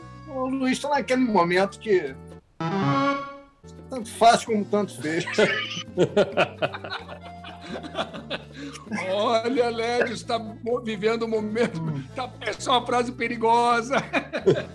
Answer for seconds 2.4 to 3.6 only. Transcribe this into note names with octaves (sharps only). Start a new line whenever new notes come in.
E3
G3
C#3
C#4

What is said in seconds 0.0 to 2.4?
o Luiz está naquele momento que